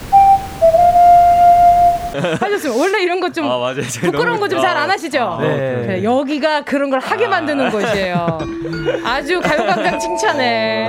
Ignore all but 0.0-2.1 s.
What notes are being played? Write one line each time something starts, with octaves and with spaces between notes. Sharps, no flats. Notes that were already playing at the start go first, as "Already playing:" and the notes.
G5
E5
E5
F5
F5